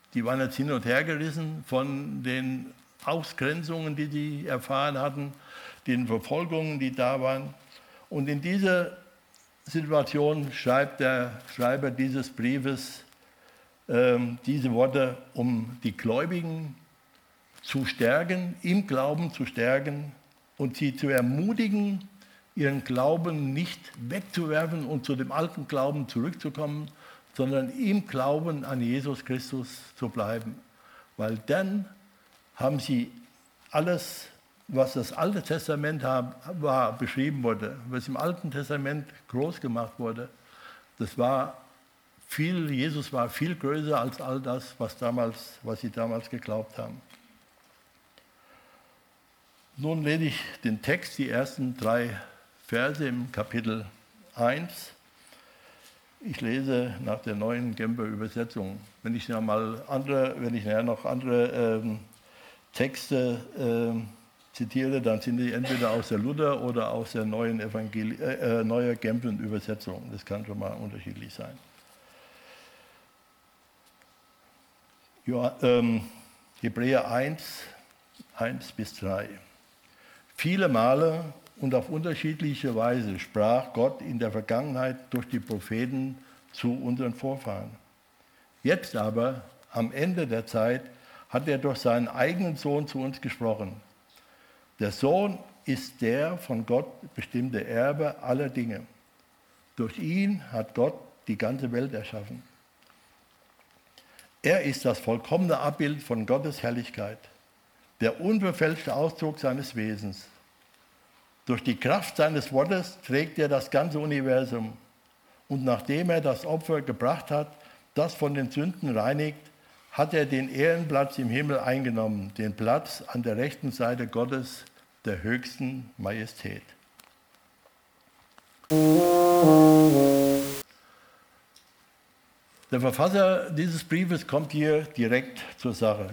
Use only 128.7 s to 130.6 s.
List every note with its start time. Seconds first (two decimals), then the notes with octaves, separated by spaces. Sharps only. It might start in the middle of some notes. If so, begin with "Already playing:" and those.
Already playing: D#3
128.95 F3
129.43 D#3
129.90 C#3